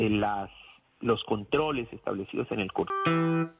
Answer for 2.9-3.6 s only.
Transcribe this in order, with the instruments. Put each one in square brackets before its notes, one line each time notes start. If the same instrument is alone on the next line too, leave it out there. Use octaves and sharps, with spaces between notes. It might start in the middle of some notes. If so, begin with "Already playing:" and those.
Already playing: [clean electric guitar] G4
E3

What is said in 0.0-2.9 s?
las, los controles establecidos en el,